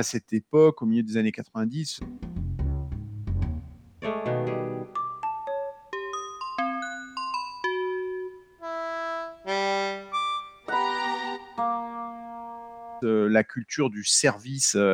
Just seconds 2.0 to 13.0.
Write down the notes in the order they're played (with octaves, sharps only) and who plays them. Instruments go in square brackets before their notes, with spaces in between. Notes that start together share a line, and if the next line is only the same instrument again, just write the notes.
[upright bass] B3
F3
F1
C#2
G#2
F1
D#2
[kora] G#3 A3 C#5 D5
B2 D#3 B3 F5
G3 G#4
[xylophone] D6
A5
C#5
[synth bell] G4
D#6
C6
C4
F#6
C6
B5
F#4
[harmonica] E4
G3
D6
[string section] B3 G4 A#5 [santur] F#5 B5
[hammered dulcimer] A#3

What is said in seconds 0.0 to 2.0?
cette époque, au milieu des années 90,